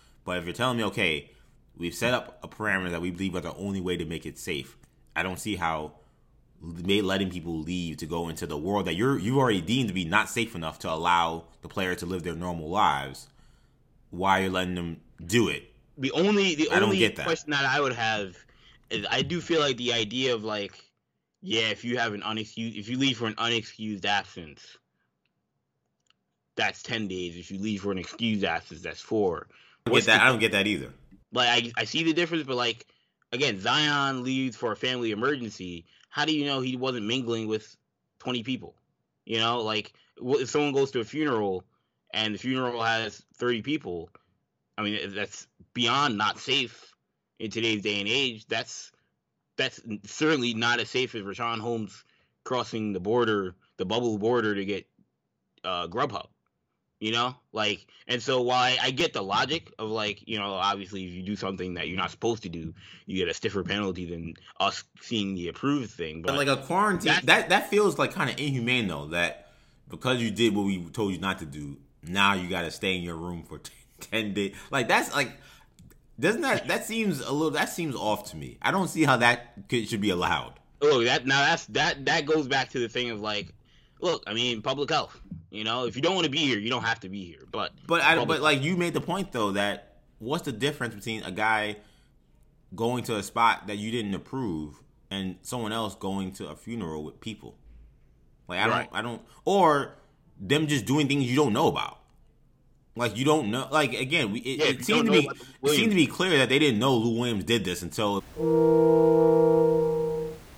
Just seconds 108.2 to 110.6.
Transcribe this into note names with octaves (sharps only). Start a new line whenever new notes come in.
E3 A#4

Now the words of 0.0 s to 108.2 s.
But if you're telling me, okay, we've set up a parameter that we believe are the only way to make it safe, I don't see how letting people leave to go into the world that you're you've already deemed to be not safe enough to allow the player to live their normal lives. Why you're letting them do it? The only the I only question that I would have is I do feel like the idea of like yeah, if you have an unexcused, if you leave for an unexcused absence, that's ten days. If you leave for an excused absence, that's four. I get that. The, I don't get that either. Like I, I see the difference, but like again, Zion leaves for a family emergency. How do you know he wasn't mingling with twenty people? You know, like if someone goes to a funeral and the funeral has thirty people, I mean that's beyond not safe in today's day and age. That's that's certainly not as safe as Richaun Holmes crossing the border, the bubble border to get uh, Grubhub. You know, like, and so while I, I, get the logic of like, you know, obviously if you do something that you're not supposed to do, you get a stiffer penalty than us seeing the approved thing. But, but like a quarantine, that that feels like kind of inhumane though. That because you did what we told you not to do, now you got to stay in your room for ten days. Like that's like doesn't that that seems a little that seems off to me? I don't see how that could, should be allowed. Oh, that now that's that that goes back to the thing of like, look, I mean, public health. You know, if you don't want to be here, you don't have to be here. But but I but like you made the point though that what's the difference between a guy going to a spot that you didn't approve and someone else going to a funeral with people? Like I right. don't I don't or them just doing things you don't know about. Like you don't know. Like again, we, it, yeah, it seemed to be it seemed to be clear that they didn't know Lou Williams did this until it